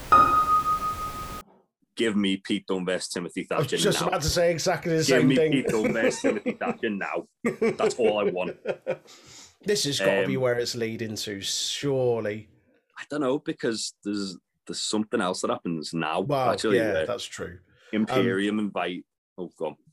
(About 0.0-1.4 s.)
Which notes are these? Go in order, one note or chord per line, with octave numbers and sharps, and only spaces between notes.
D#6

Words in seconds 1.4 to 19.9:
Give me Pete Dunbar, Timothy Thatcher. I was just now. about to say exactly the Give same me thing. Pete Dunbar, Timothy Thatcher now. That's all I want. This has got to be Um, where it's leading to, surely. I don't know because there's there's something else that happens now. Well, actually, yeah, that's true. Imperium invite. Oh, go on.